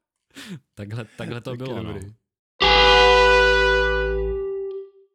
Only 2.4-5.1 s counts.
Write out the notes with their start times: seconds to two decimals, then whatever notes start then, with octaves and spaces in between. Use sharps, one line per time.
2.62 A1 G4 B4 G#5